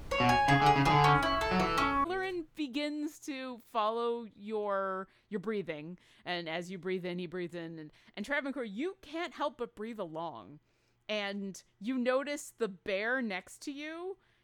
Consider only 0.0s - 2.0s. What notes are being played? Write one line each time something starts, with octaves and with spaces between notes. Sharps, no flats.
C#5
B2
G#5
C#3 G#4
D3
G#4
C#3
D3 E3 G#4
C#4
E4
A4
F#3
E3 A4
C#4